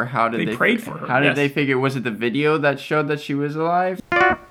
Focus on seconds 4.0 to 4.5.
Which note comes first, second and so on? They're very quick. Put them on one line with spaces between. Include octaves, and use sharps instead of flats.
F4 D5 F#4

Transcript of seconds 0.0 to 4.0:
How did They they, prayed fi- for her, How did yes. they figure? Was it the video that showed that she was alive?